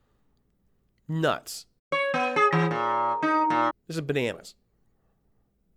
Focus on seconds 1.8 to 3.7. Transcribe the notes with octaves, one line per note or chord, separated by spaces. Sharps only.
C#5
B3
G#4
E3
A#2
D#4
A#2